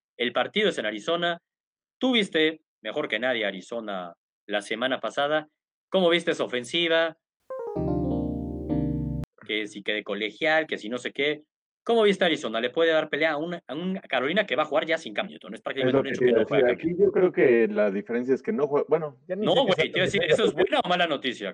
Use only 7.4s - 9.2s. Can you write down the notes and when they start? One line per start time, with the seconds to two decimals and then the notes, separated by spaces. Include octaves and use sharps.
7.50 C5
7.59 A#4
7.67 G#4
7.76 D2 C3 F3 D#4 G4
7.88 D4 F4
8.04 C4
8.11 A#3 D4
8.69 C2 C3 D#3 A#3 D4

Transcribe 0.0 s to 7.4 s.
El partido es en Arizona. Tú viste, mejor que nadie, Arizona la semana pasada. ¿Cómo viste esa ofensiva?